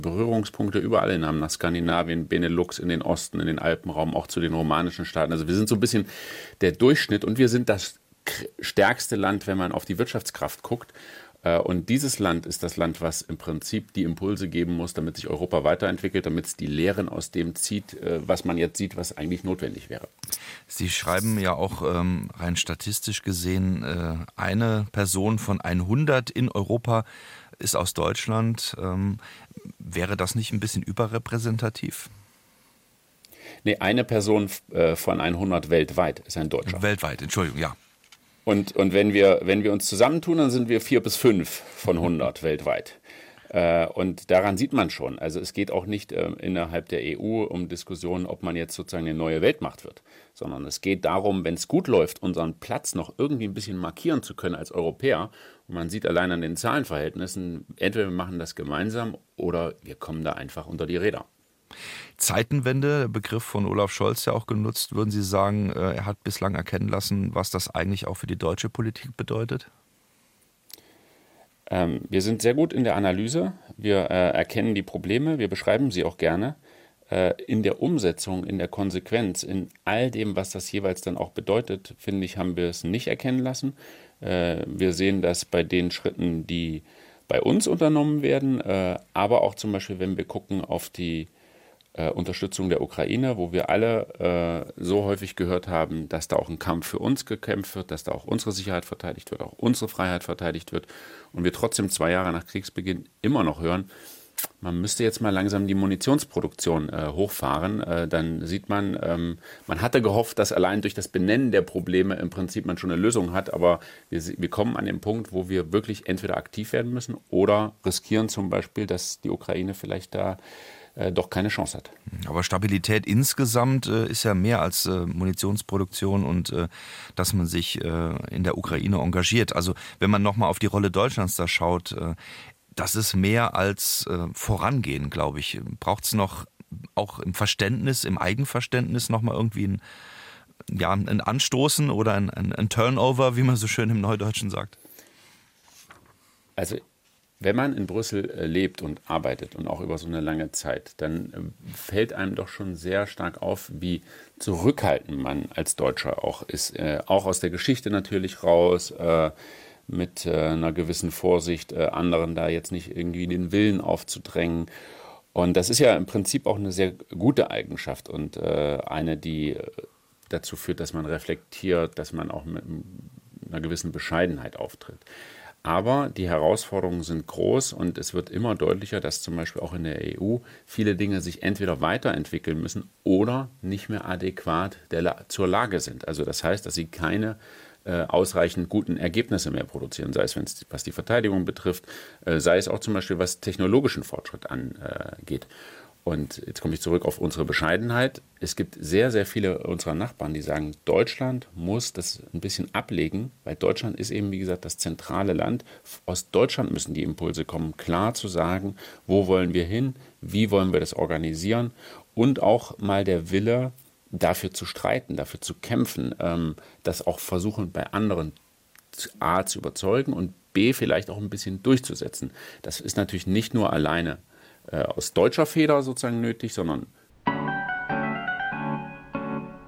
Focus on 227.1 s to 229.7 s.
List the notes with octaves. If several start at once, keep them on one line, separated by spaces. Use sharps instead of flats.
D3 F#3 A3 C#4 B5
G5
F#5
D3 F#3 A3 C#4 G5
E5
F5
F#5
G5
D3 F#3 A3 C#4 G#5
D3 F#3 A3 C#4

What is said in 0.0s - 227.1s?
Berührungspunkte überall hin haben. Nach Skandinavien, Benelux, in den Osten, in den Alpenraum, auch zu den romanischen Staaten. Also wir sind so ein bisschen der Durchschnitt und wir sind das stärkste Land, wenn man auf die Wirtschaftskraft guckt. Äh, und dieses Land ist das Land, was im Prinzip die Impulse geben muss, damit sich Europa weiterentwickelt, damit es die Lehren aus dem zieht, äh, was man jetzt sieht, was eigentlich notwendig wäre. Sie schreiben ja auch ähm, rein statistisch gesehen, äh, eine Person von 100 in Europa ist aus Deutschland. Ähm, wäre das nicht ein bisschen überrepräsentativ? Nee, eine Person von 100 weltweit ist ein Deutscher. Weltweit, Entschuldigung, ja. Und, und wenn, wir, wenn wir uns zusammentun, dann sind wir vier bis fünf von 100 weltweit. Äh, und daran sieht man schon. Also es geht auch nicht äh, innerhalb der EU um Diskussionen, ob man jetzt sozusagen eine neue Weltmacht wird, sondern es geht darum, wenn es gut läuft, unseren Platz noch irgendwie ein bisschen markieren zu können als Europäer. Und man sieht allein an den Zahlenverhältnissen, entweder wir machen das gemeinsam oder wir kommen da einfach unter die Räder. Zeitenwende, Begriff von Olaf Scholz ja auch genutzt, würden Sie sagen, äh, er hat bislang erkennen lassen, was das eigentlich auch für die deutsche Politik bedeutet? Ähm, wir sind sehr gut in der Analyse. Wir äh, erkennen die Probleme, wir beschreiben sie auch gerne. Äh, in der Umsetzung, in der Konsequenz, in all dem, was das jeweils dann auch bedeutet, finde ich, haben wir es nicht erkennen lassen. Äh, wir sehen das bei den Schritten, die bei uns unternommen werden, äh, aber auch zum Beispiel, wenn wir gucken auf die äh, Unterstützung der Ukraine, wo wir alle äh, so häufig gehört haben, dass da auch ein Kampf für uns gekämpft wird, dass da auch unsere Sicherheit verteidigt wird, auch unsere Freiheit verteidigt wird und wir trotzdem zwei Jahre nach Kriegsbeginn immer noch hören, man müsste jetzt mal langsam die Munitionsproduktion äh, hochfahren. Äh, dann sieht man, ähm, man hatte gehofft, dass allein durch das Benennen der Probleme im Prinzip man schon eine Lösung hat, aber wir, wir kommen an den Punkt, wo wir wirklich entweder aktiv werden müssen oder riskieren zum Beispiel, dass die Ukraine vielleicht da doch keine Chance hat. Aber Stabilität insgesamt äh, ist ja mehr als äh, Munitionsproduktion und äh, dass man sich äh, in der Ukraine engagiert. Also wenn man nochmal auf die Rolle Deutschlands da schaut, äh, das ist mehr als Vorangehen, glaube ich. Braucht es noch auch im Verständnis, im Eigenverständnis nochmal irgendwie ein, ja, ein Anstoßen oder ein, ein, ein Turnover, wie man so schön im Neudeutschen sagt? Also wenn man in Brüssel äh, lebt und arbeitet und auch über so eine lange Zeit, dann äh, fällt einem doch schon sehr stark auf, wie zurückhaltend man als Deutscher auch ist. Äh, auch aus der Geschichte natürlich raus, mit einer gewissen Vorsicht, anderen da jetzt nicht irgendwie den Willen aufzudrängen. Und das ist ja im Prinzip auch eine sehr gute Eigenschaft und eine, die dazu führt, dass man reflektiert, dass man auch mit einer gewissen Bescheidenheit auftritt. Aber die Herausforderungen sind groß und es wird immer deutlicher, dass zum Beispiel auch in der EU viele Dinge sich entweder weiterentwickeln müssen oder nicht mehr adäquat der, zur Lage sind. Also das heißt, dass sie keine äh, ausreichend guten Ergebnisse mehr produzieren, sei es was die Verteidigung betrifft, äh, sei es auch zum Beispiel was technologischen Fortschritt angeht. Und jetzt komme ich zurück auf unsere Bescheidenheit. Es gibt sehr, sehr viele unserer Nachbarn, die sagen, Deutschland muss das ein bisschen ablegen, weil Deutschland ist eben, wie gesagt, das zentrale Land. Aus Deutschland müssen die Impulse kommen, klar zu sagen, wo wollen wir hin, wie wollen wir das organisieren und auch mal der Wille, dafür zu streiten, dafür zu kämpfen, ähm, das auch versuchen bei anderen A zu überzeugen und B vielleicht auch ein bisschen durchzusetzen. Das ist natürlich nicht nur alleine äh, aus deutscher Feder sozusagen nötig, sondern